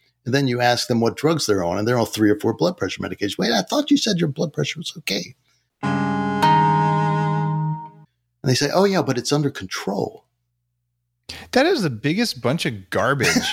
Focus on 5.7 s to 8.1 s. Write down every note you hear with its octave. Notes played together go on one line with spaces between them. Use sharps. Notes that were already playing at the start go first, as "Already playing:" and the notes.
G2 C#3 G#3
D#3 D#4